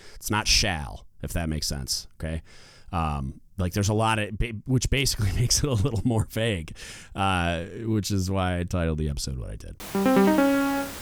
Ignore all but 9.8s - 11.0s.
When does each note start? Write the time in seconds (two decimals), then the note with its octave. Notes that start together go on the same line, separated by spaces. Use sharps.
9.95 G3
10.06 C4
10.16 G3
10.27 D#4
10.38 C#4